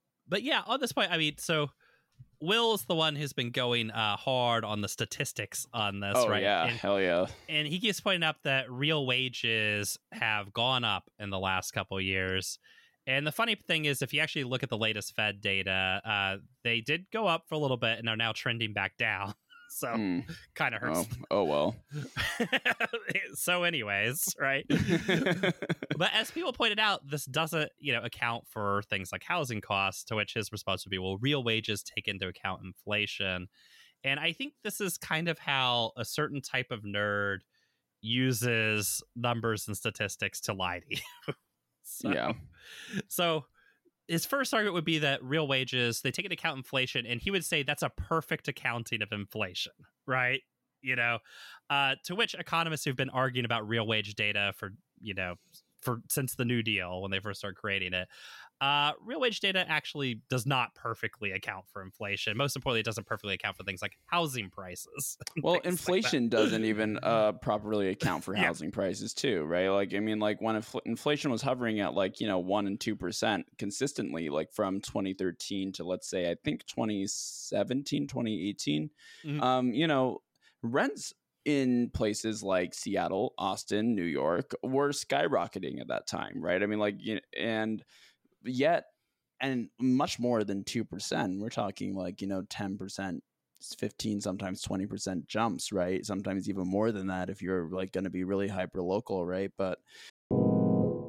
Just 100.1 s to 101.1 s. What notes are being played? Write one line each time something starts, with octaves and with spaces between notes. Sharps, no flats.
A2 C3 D#3 F3 G#3 B3